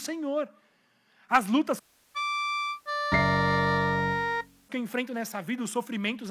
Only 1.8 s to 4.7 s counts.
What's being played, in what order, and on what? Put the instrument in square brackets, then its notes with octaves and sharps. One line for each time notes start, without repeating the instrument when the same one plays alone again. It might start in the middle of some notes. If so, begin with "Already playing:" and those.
[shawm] D6
D5
[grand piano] F#1 E5 C7 [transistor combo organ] A#4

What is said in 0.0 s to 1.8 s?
Senhor. As lutas